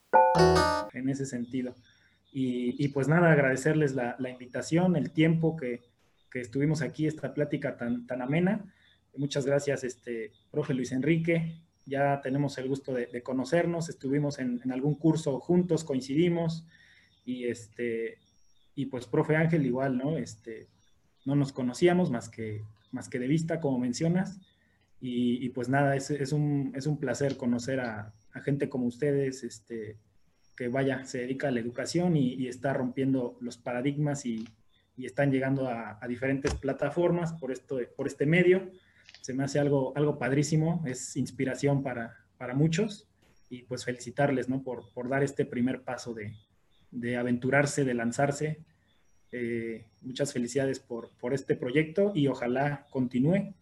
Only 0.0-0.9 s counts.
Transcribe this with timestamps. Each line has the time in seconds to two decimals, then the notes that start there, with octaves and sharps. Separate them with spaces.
0.13 C5 F#5 A5
0.35 E2 F#4
0.56 D4 D#4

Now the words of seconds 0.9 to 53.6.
en ese sentido. Y, pues nada, agradecerles la, invitación, el tiempo que, que, estuvimos aquí, esta plática tan, tan amena. Muchas gracias, este, profe Luis Enrique. Ya tenemos el gusto de, conocernos, estuvimos en, algún curso juntos, coincidimos. Y, este, y pues, profe Ángel, igual, ¿no? Este, no nos conocíamos más que, más que de vista, como mencionas. Y, y pues nada, es, es, un, es un placer conocer a, a gente como ustedes, este, que vaya, se dedica a la educación y, está rompiendo los paradigmas y, y están llegando a, a, diferentes plataformas por, esto, por este medio. Se me hace algo, algo padrísimo, es inspiración para, para muchos y pues felicitarles ¿no? por, por dar este primer paso de, de aventurarse, de lanzarse. Eh, muchas felicidades por, por, este proyecto y ojalá continúe